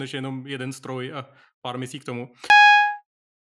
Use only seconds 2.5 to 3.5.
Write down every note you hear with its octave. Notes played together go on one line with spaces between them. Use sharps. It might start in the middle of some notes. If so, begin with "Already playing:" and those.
Already playing: G#5